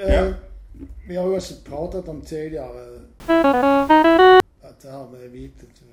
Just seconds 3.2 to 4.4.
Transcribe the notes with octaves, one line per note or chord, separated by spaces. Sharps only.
E4
C#4
B3
C#4
D#4
E4
F#4